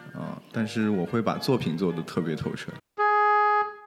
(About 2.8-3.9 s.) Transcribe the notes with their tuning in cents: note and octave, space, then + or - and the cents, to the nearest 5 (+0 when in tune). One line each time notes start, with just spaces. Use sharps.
G#4 +10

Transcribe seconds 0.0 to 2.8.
啊，但是我会把作品做的特别透彻。